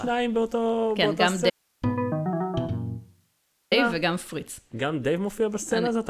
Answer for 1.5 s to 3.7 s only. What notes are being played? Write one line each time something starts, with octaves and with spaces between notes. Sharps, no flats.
G#2 B2 B3
B3
D#3
F#3
E3
F#3
B2 E3
F#2 A#2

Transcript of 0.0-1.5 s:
שניים באותו, כן, באותה גם סצנה?